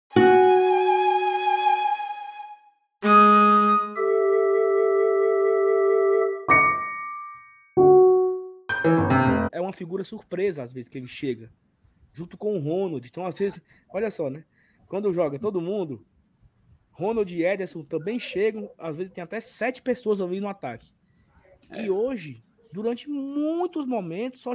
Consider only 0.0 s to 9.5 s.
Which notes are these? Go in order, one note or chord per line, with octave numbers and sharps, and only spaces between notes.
F#4 G#5
G#3 D#6
G4 A4 E5
D6 A#6 C#7
F#4
G6
E3
G1
C3
F1